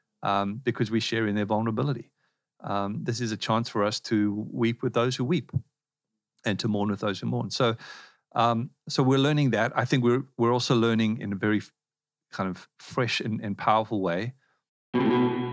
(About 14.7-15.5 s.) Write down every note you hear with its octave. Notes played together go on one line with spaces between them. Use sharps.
B2
C3
A2
B2